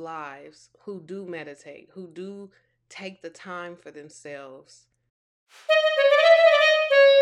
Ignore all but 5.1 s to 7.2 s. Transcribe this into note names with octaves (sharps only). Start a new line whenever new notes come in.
D#5
D#5
C#5
D5
D#5
E5
E5
D#5
D5
D#5
C#5